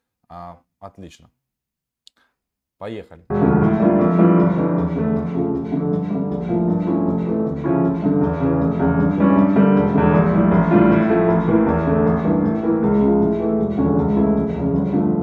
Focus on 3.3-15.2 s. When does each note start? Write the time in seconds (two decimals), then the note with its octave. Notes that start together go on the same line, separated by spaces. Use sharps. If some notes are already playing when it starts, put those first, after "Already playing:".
Already playing: E1
3.42 D2 D3 F3
3.61 A2
3.80 G3 A#3 D4 F4
3.99 F2
4.18 E3 G3 D4 F4
4.38 G1
4.57 F2 E3 G3 D4
4.76 E2
4.95 D3 A3
5.14 F2
5.34 C#3 F3 A3
5.53 F1
5.72 F2 D3
5.91 G2
6.10 D3 G3
6.30 A#1
6.49 A2 F3 A#3
6.68 G2
6.87 F3 A3 C#4 E4
7.07 F1
7.26 F2 E3 A3
7.45 D2
7.64 C#3 F3 C#4 E4
7.83 A1
8.02 G2 D3
8.21 E2
8.40 C#3 E3
8.60 F1
8.79 E2 C#3
8.99 G2
9.17 E3 G3 C#4
9.36 G2
9.56 D3 G3 A#3
9.75 E1
9.94 E2 D3
10.14 A#1
10.33 A2 G3
10.51 A1
10.71 A2 G3 D4 F4
10.91 A2
11.09 F3 A3
11.28 A1
11.48 A2 E3 A#3
11.66 E2
11.86 D3 A3
12.06 A1
12.24 G2 E3 A#3
12.43 A2
12.63 E3 A#3 E4
12.82 C#2
13.00 C#3 F3
13.20 A2
13.40 E3 A3
13.59 E1
13.78 E2 D3 F3 C#4
13.97 C#2
14.16 C#3 E3 A3 E4
14.36 F1
14.54 E2 C#3
14.73 G1
14.93 G2 D3 F3 A3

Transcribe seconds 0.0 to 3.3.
А, отлично. Поехали.